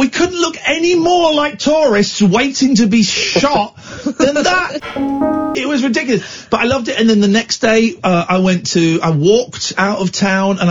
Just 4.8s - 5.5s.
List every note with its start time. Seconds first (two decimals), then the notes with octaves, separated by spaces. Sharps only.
4.96 C#4
5.21 D#4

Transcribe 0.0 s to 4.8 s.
We couldn't look any more like tourists waiting to be shot than that.